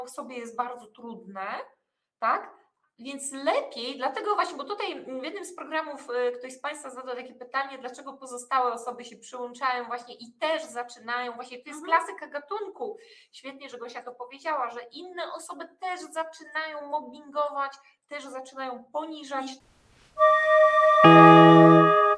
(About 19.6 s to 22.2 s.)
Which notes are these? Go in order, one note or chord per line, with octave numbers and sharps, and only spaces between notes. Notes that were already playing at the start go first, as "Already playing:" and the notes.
D#5 D6
E3 G#4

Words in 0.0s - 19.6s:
w sobie jest bardzo trudne, tak? Więc lepiej, dlatego właśnie, bo tutaj w jednym z programów y, ktoś z Państwa zadał takie pytanie, dlaczego pozostałe osoby się przyłączają właśnie i też zaczynają, właśnie to jest Mhm. klasyka gatunku. Świetnie, że Gosia to powiedziała, że inne osoby też zaczynają mobbingować, też zaczynają poniżać